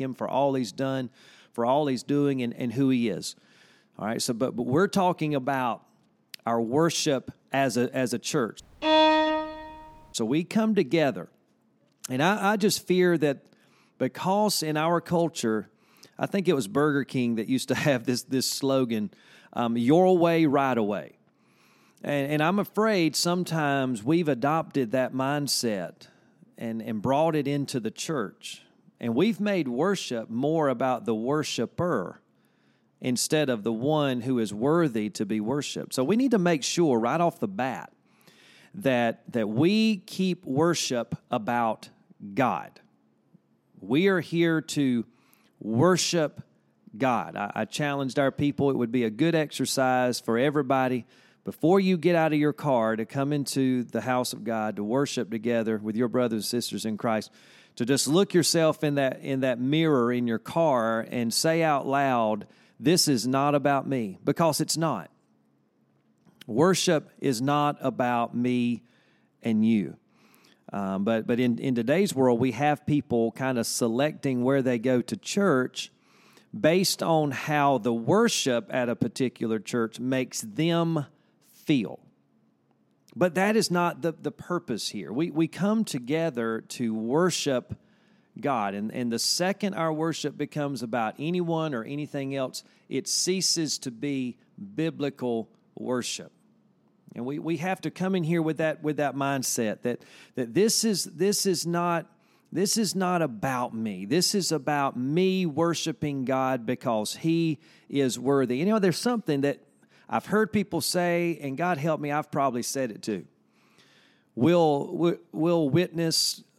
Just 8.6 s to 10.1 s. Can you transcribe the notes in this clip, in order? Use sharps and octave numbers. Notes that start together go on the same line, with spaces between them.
D#4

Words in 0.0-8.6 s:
Him for all He's done, for all He's doing, and, and who He is. All right, so but, but we're talking about our worship as a, as a church.